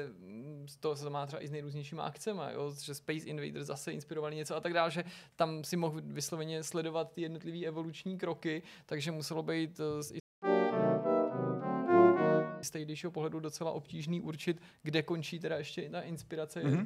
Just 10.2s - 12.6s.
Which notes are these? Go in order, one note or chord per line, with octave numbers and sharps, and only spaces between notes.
F#3 A#3 D4 G4
C3 D#3 F#3 A3
A#3 D#4 G4 B4 E5
C3 D#3 F#3 B3
D3 F#3 A3 C4
A2 F#3 A3 C#4 F4
D#3 F#3 A#3 D#4 F#4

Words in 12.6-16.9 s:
z tehdejšího pohledu docela obtížný určit, kde končí teda ještě ta inspirace, mm-hmm.